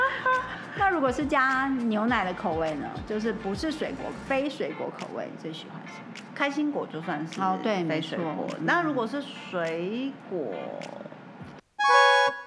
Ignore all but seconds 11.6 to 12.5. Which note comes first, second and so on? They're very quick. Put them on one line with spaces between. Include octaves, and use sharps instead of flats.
G#5 C#6 B4 C#5